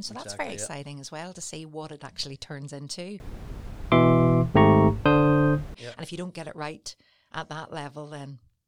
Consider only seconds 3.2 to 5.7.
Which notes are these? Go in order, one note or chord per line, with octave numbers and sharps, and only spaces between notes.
B2 E3 E5 C6 D6
G#1 G#2 A3 G4 A#5 C#6
D3 D4 C5 D#6 G6